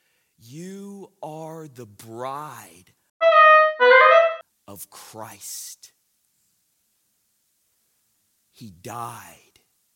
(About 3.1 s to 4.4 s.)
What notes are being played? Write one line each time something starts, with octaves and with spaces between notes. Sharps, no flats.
E5
D#5
B4
C5
D#5
E5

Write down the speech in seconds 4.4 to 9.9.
of Christ. He died